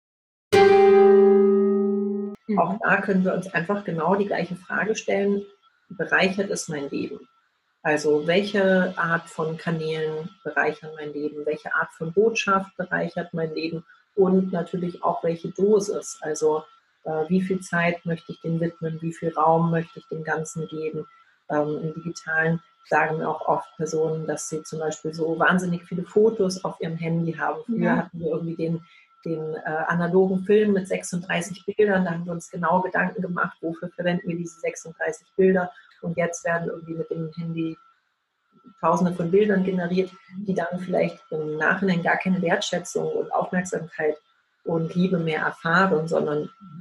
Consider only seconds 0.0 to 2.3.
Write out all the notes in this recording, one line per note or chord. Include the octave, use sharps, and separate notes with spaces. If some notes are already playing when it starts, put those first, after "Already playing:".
G#3 G4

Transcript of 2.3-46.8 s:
Mhm. Auch da können wir uns einfach genau die gleiche Frage stellen. Bereichert es mein Leben? Also welche Art von Kanälen bereichern mein Leben, welche Art von Botschaft bereichert mein Leben und natürlich auch welche Dosis. Also äh, wie viel Zeit möchte ich dem widmen, wie viel Raum möchte ich dem Ganzen geben. Ähm, Im digitalen sagen auch oft Personen, dass sie zum Beispiel so wahnsinnig viele Fotos auf ihrem Handy haben. Früher ja. hatten wir irgendwie den, den äh, analogen Film mit 36 Bildern, da haben wir uns genau Gedanken gemacht, wofür verwenden wir diese 36 Bilder und jetzt werden irgendwie mit dem Handy Tausende von Bildern generiert, die dann vielleicht im Nachhinein gar keine Wertschätzung und Aufmerksamkeit und Liebe mehr erfahren, sondern